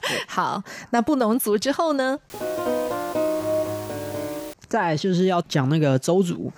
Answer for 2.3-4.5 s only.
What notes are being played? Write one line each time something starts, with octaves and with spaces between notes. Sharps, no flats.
G#4
F3 D#4 F#4
F4
F2 B3 D#4
F3 D4 F4
F3 D#4 F#4
G#2
G#2
D3
D3